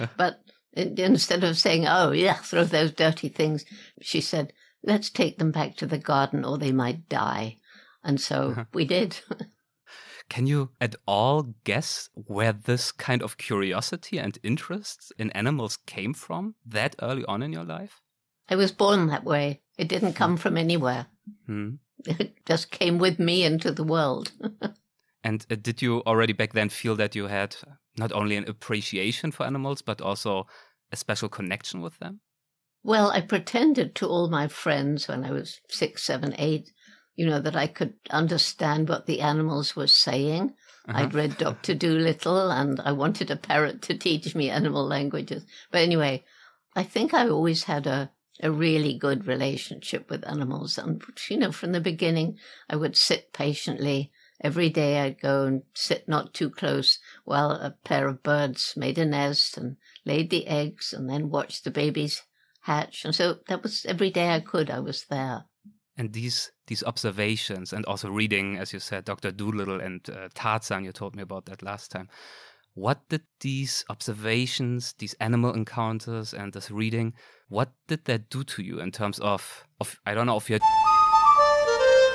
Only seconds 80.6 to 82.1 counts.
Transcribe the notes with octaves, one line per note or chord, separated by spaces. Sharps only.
A5
D#6
A5
D6
D5
A#4
C5